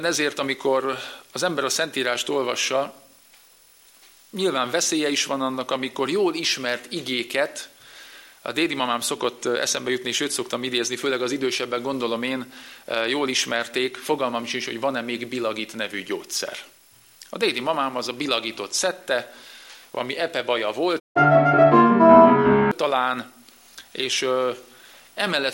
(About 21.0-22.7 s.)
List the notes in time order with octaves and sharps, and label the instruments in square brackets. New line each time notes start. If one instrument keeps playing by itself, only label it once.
[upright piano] D3 [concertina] F5
[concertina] E5
[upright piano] C#4
[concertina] F5
[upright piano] D3 [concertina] E5
[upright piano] A#3 [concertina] F4
[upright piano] G3
[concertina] E4
[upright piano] E2
C#3
C#2